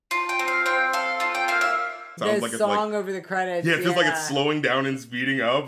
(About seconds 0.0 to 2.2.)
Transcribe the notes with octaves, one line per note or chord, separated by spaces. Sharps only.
F4 A5
G5
C4
F5
C4 G5
A4 F5
F4 A5
G5
A#3 F5
E5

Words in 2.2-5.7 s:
sounds the like it's song like over the credits. yeah, it feels like it's slowing down and speeding up.